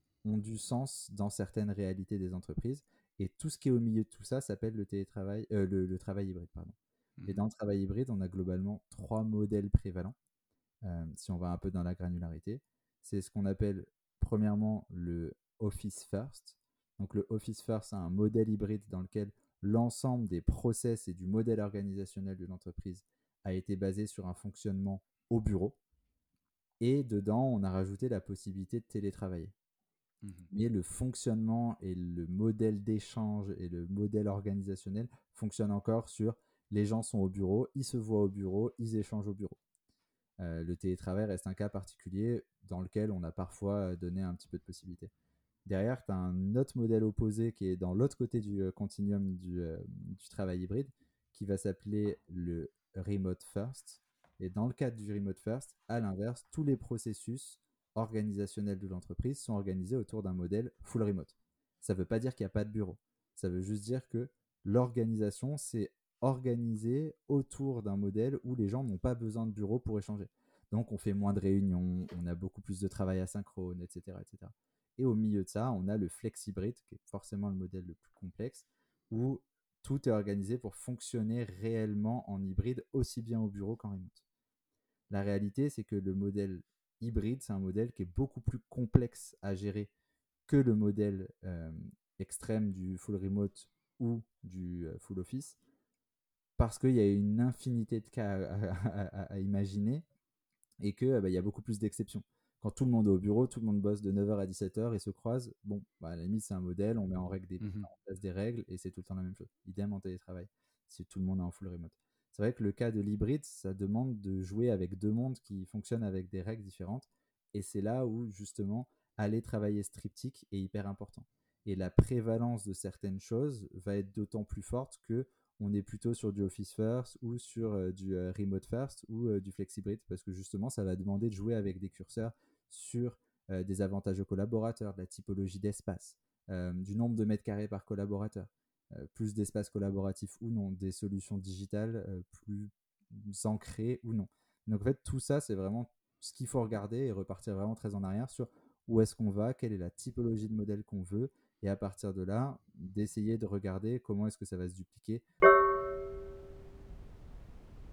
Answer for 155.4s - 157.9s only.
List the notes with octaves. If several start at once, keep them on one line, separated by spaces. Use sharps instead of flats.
G4 C#5 E5 E6